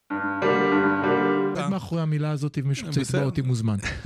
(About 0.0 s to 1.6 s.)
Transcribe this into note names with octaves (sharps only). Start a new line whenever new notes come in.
G2
D3 G3 A#3
G2
D3 G3 A#3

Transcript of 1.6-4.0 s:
עומד מאחורי המילה הזאת, ומי שרוצה בסדר. לתבוע אותי מוזמן.